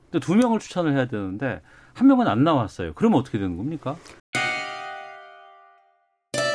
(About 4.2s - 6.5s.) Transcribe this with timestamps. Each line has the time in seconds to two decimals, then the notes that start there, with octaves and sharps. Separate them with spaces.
4.35 G4 D#5 F5 F#5
6.34 D5 E5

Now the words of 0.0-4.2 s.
근데 2명을 추천을 해야 되는데 한 명은 안 나왔어요. 그러면 어떻게 되는 겁니까?